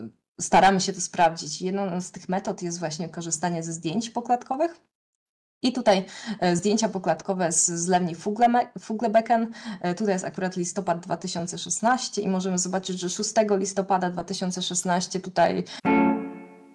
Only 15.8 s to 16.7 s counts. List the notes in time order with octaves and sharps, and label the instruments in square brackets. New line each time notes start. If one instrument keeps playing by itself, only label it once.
[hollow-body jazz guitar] F#3 A3 C#4 F4 A4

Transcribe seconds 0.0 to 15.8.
staramy się to sprawdzić. Jedną z tych metod jest właśnie korzystanie ze zdjęć pokładkowych. I tutaj e, zdjęcia pokładkowe z zlewni Fuglebecken. E, tutaj jest akurat listopad 2016 i możemy zobaczyć, że 6 listopada 2016 tutaj